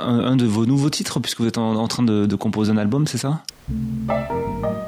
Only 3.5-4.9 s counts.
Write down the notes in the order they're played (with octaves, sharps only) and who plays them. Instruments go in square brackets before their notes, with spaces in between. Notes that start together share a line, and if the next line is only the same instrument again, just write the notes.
[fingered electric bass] C#2 C3 A3
[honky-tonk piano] D5 E5
[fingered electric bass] F2 C3 [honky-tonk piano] A#4
[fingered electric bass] G#1 G2 A#3
[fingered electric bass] A2 F#3 [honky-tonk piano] D#5